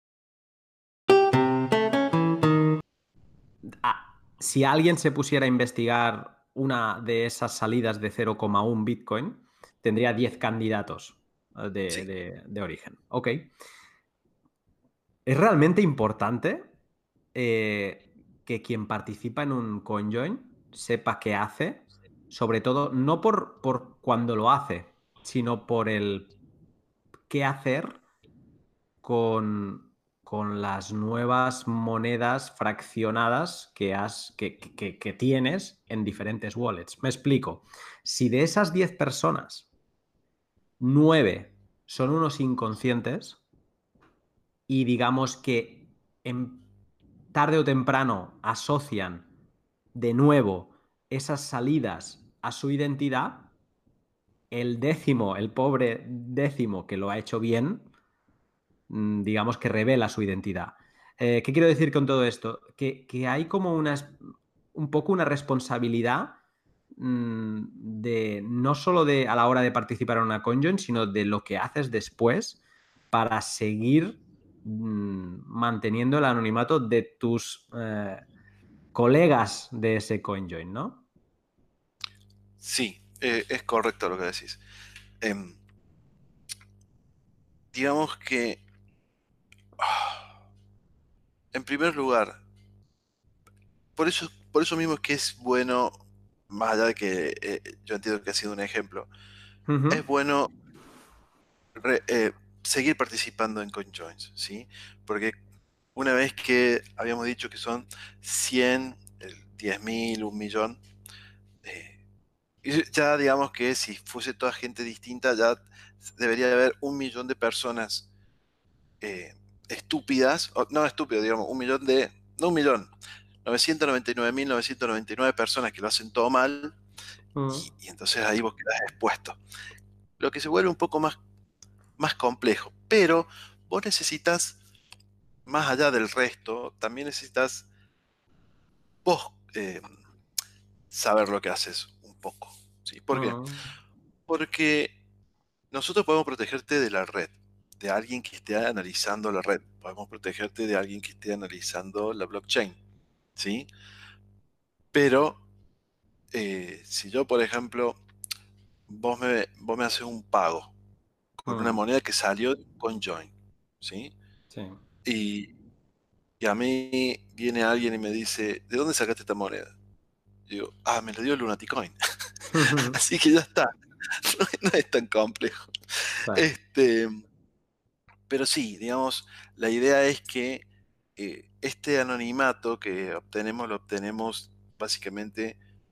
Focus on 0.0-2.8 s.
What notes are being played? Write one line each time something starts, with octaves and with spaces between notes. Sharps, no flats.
G4
C3
A3
C#4
E3
D#3